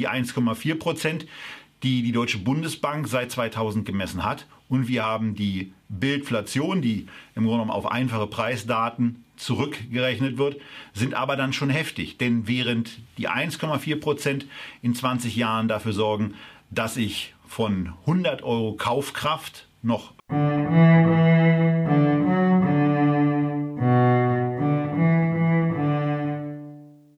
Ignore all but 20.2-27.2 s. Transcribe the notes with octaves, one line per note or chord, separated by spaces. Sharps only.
D3
E3
E3
D3
F#3
D3
B2
D3
E3
E3
D3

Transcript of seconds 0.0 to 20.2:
die 1,4 Prozent, die die Deutsche Bundesbank seit 2000 gemessen hat. Und wir haben die Bildflation, die im Grunde genommen auf einfache Preisdaten zurückgerechnet wird, sind aber dann schon heftig. Denn während die 1,4 Prozent in 20 Jahren dafür sorgen, dass ich von 100 Euro Kaufkraft noch